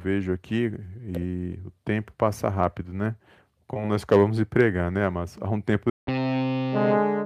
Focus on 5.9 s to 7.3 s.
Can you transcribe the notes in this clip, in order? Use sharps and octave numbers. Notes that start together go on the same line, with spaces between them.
C3
D3 G#3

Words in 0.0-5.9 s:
vejo aqui e o tempo passa rápido, né? Como nós acabamos de pregar, né, amados? Há um tempo